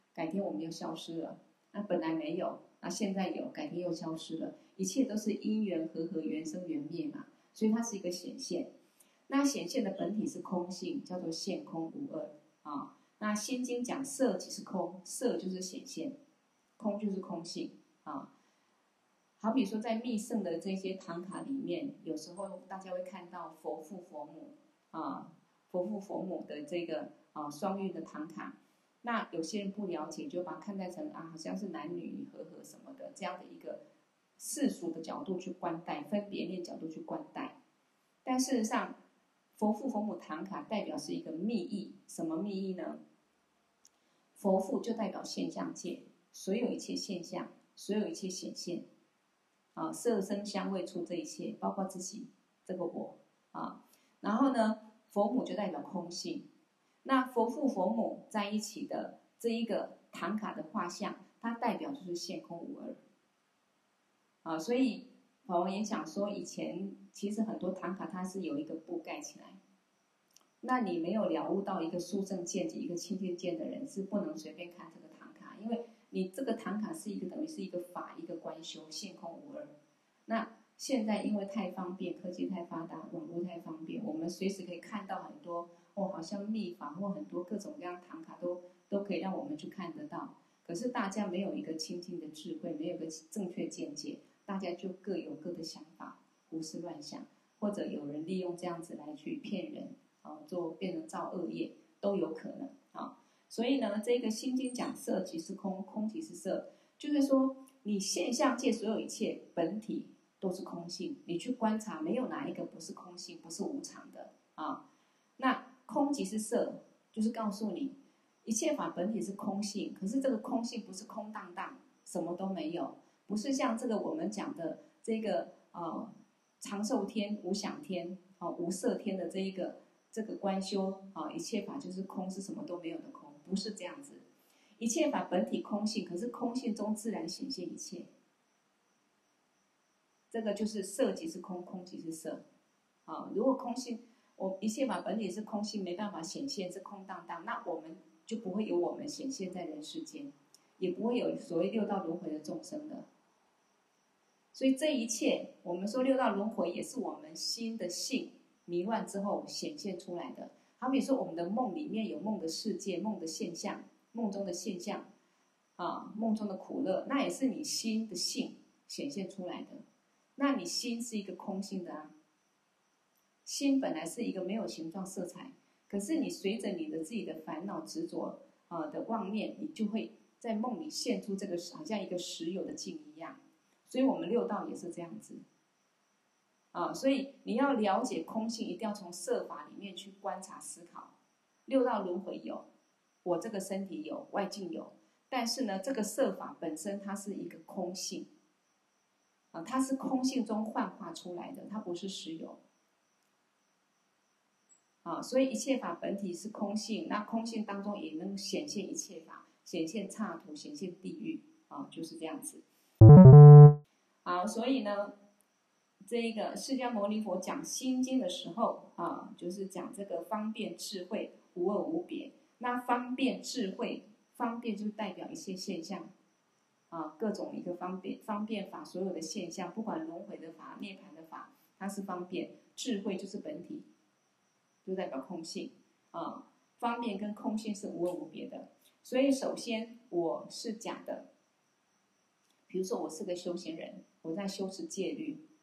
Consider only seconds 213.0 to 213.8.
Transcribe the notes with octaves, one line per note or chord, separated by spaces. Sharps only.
A2
D3
F#3
C3
D3